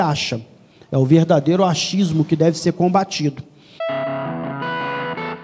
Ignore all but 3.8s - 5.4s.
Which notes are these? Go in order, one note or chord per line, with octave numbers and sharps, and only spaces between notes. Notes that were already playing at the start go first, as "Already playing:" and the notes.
Already playing: E5
C#3
C#3
E2
C#3
E2 B4
C#3
E2
E2 A4